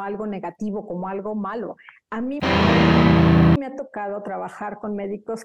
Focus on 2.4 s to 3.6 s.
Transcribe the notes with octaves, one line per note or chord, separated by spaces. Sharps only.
E2 E3 G3 C4
A3
A#3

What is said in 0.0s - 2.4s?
algo negativo, como algo malo. A mí